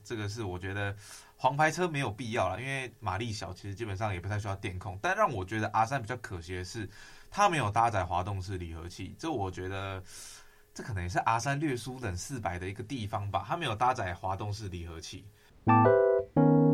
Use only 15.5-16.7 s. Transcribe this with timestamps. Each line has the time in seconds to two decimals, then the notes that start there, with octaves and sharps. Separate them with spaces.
15.67 A2 B3 G5 A5 D6
15.85 G4 B4 C5 E5
16.36 D#3 B3 C#4 A#4